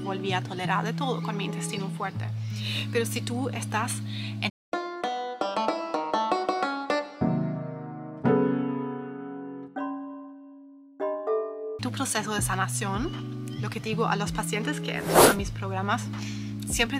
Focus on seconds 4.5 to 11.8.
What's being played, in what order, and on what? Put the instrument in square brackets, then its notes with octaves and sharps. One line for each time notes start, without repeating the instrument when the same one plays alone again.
[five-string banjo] F4
B3
G3
A3
E4
D#3
A3
F#4
F#4
C#4
D4
[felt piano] C3 D#3 F#3 A#3
C#3 F#3 B3 C#4 G#4 A4
[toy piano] C#4 D5 B5 C6
D4 G4 D#5 B5 C6
A4 E5 A5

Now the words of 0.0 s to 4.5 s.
volví a tolerar de todo con mi intestino fuerte. Pero si tú estás en